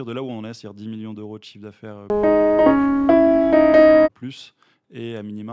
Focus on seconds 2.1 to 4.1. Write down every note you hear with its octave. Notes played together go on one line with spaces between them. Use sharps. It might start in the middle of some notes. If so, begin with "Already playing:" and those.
Already playing: G#3
D#4
D#4
C#4
E4
D#4
D#4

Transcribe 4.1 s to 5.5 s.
plus, et à minima